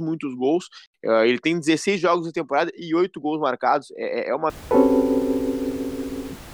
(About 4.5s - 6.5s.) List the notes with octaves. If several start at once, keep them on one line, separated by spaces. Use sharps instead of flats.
C4 C#4 F#4 G4 A4 B4